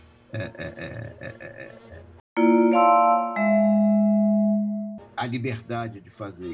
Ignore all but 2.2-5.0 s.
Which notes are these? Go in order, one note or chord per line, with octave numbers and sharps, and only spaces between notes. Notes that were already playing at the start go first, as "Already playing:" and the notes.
A#3 E4 F4 D5
C#5 D5 F5 A5 C6 E6
G#3 E5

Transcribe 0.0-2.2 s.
é, é, é,